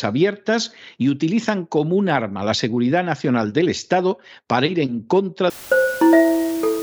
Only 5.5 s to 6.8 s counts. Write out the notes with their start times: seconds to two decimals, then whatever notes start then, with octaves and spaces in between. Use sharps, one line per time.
5.72 C5
6.01 E4
6.13 E5
6.63 A4